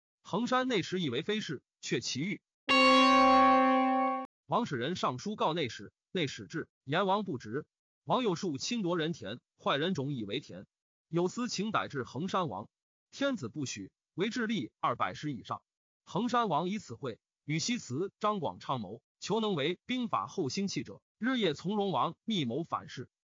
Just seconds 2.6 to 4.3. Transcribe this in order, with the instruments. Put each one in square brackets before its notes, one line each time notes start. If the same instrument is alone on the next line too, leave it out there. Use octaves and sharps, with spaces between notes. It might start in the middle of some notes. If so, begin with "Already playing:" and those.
[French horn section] C4 [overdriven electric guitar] C#5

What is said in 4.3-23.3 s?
王使人上书告内史，内史至，言王不直。王有数侵夺人田，坏人种以为田。有司请逮至衡山王，天子不许，为智力二百石以上。衡山王以此会，与西辞张广昌谋，求能为兵法后兴器者，日夜从容王密谋反事。